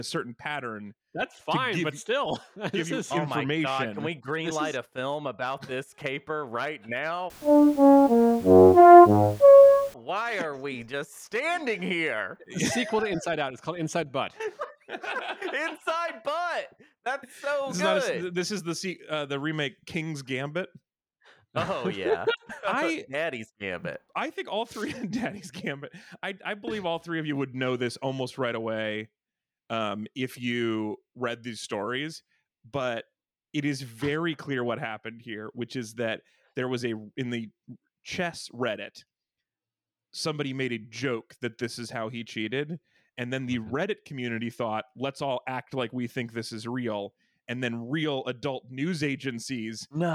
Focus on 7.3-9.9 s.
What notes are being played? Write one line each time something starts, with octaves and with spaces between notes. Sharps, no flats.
D4
C#4
A#3
F#2
F4
G#2
C#5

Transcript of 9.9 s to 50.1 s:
Why are we just standing here? the sequel to Inside Out. It's called Inside Butt. Inside butt. That's so This is, a- good. this is the uh, the remake King's Gambit. Oh yeah. I- Daddy's gambit. I think all three Daddy's Gambit. I I believe all three of you would know this almost right away um, if you read these stories, but it is very clear what happened here, which is that there was a in the chess Reddit, somebody made a joke that this is how he cheated, and then the Reddit community thought, let's all act like we think this is real. And then real adult news agencies No.